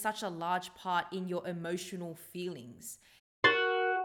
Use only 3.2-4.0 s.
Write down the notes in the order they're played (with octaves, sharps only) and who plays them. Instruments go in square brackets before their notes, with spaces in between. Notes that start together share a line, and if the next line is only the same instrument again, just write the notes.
[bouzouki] F#4 [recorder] A#4 [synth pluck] C6 A6